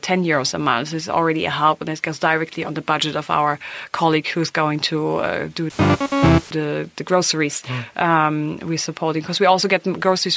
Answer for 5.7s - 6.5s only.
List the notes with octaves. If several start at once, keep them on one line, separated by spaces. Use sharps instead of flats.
G2 D3 F3 D#4
D4
C#4
C#4
E2 C3 E3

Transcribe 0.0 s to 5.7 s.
ten euros a month it's already a help, and it goes directly on the budget of our colleague who's going to uh, do